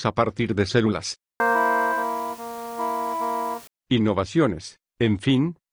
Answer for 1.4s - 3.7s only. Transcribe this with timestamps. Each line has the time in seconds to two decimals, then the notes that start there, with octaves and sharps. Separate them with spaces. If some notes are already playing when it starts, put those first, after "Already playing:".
Already playing: A#3 C5
1.55 E4
1.96 A#3
2.37 A#3
2.78 E4
3.20 A#3